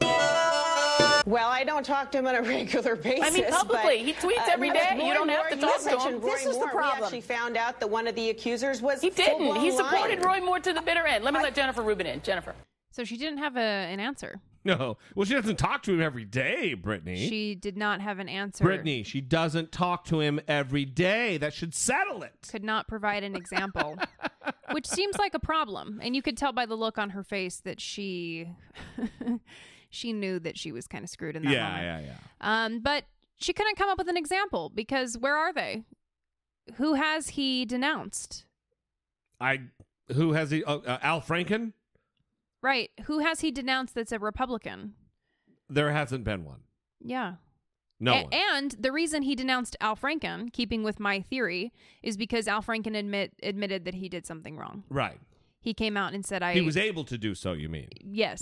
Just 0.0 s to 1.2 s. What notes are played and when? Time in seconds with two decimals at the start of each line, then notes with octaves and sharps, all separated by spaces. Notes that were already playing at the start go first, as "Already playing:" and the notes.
0.01 B3 E5
0.18 D4
0.34 E4
0.51 D4
0.63 E4
0.75 D4
1.00 D5